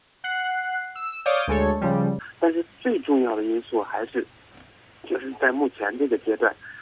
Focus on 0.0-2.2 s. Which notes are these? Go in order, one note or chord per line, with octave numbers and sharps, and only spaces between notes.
F#5 F#6 C7
E6 E7
C#5 D5 F5 D6 D#6 G6
D2 G#3 A4 C#5
C#3 F3 G3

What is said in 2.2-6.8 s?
但是最重要的因素还是，就是在目前这个阶段，